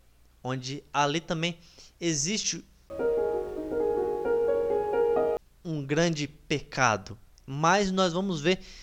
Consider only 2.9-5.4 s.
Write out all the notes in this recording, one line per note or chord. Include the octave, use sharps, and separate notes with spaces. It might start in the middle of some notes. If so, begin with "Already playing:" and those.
Already playing: C#5 D#5
A#4
G#4
F#4
D#4
A#4
G#4
F#4
G#4
A#4
C#5
G#4
A#4
D#5